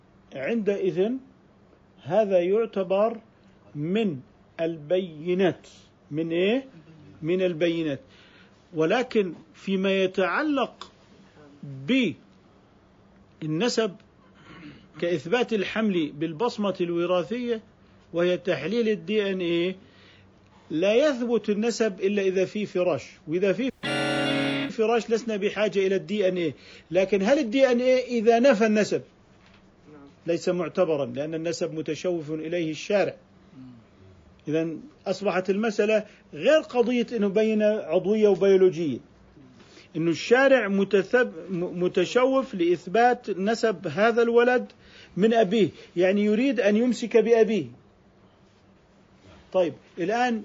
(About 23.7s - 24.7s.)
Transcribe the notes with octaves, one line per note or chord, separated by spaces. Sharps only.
D#2 C#3 C#4 D5 F#5 F6
C#4 D#4